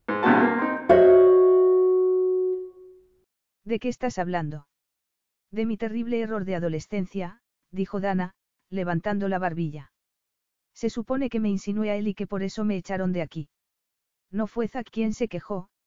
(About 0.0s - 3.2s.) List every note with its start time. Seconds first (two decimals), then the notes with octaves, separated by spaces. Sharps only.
0.09 G#2
0.23 E2 G2 A#2 C4 F#4 A5
0.41 A#3
0.58 C4 D#4
0.89 F#4 C5 C#5 D#5 E5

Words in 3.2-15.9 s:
¿De qué estás hablando? De mi terrible error de adolescencia, dijo Dana, levantando la barbilla. Se supone que me insinué a él y que por eso me echaron de aquí. No fue Zack quien se quejó,